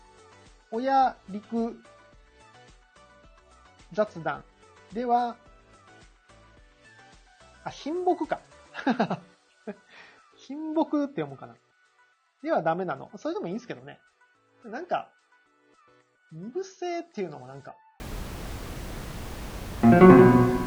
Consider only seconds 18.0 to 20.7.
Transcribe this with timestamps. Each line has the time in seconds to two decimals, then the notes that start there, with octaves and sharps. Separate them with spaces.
19.83 A#2
19.92 F3
20.01 F#3
20.10 C3
20.19 B2